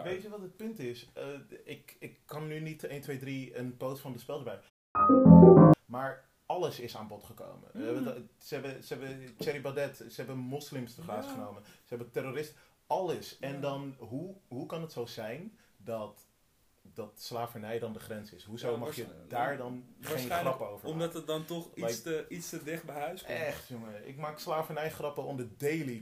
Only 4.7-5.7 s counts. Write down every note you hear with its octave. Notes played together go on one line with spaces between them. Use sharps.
D#6
C4
F2
G4
G#1